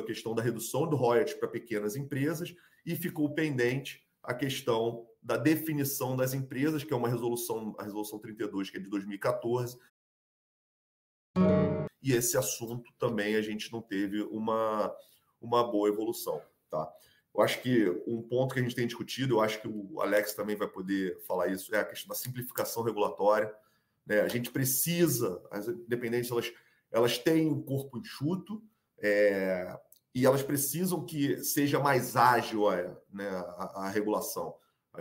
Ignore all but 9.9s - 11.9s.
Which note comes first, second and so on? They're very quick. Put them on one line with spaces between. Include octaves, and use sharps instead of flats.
F#3 D#3 G#3 D3